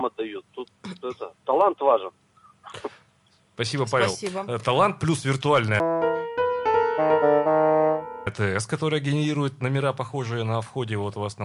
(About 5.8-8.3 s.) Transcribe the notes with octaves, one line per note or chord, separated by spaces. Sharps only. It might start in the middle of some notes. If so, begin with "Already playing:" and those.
Already playing: E3
A#4
B4
A4
A#4
D#3
A#4
D3
D#3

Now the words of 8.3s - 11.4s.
АТС, которая генерирует номера, похожие на входе. Вот у вас на